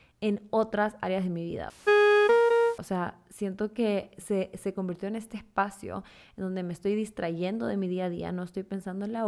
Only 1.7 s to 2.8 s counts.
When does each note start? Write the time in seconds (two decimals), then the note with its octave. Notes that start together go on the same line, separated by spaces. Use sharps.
1.87 G#4
2.29 A#4
2.50 A#4